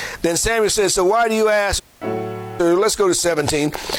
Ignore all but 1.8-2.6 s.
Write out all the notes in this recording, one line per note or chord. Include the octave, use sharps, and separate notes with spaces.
A2 F#3 A3 E5 F#5